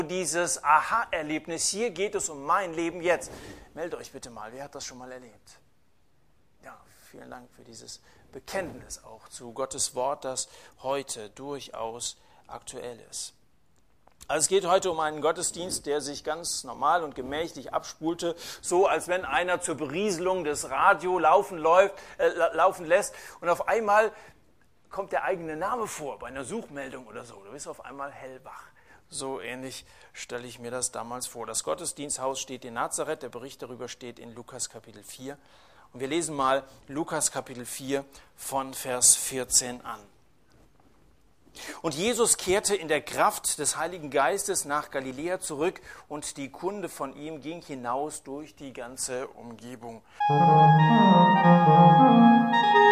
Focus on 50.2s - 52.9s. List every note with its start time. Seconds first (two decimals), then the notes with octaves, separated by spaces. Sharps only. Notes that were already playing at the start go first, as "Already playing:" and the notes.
Already playing: G#5
50.30 D3
50.39 F3
50.46 D#3
50.68 G#5
50.79 A#5
50.89 A#3
50.97 G#3
51.04 G3
51.11 F3
51.36 G5
51.43 F3 G#5
51.65 D#3
51.76 F3
51.99 C4
52.09 A#3 G#5
52.53 A#5
52.63 G#5
52.74 G#4 A#5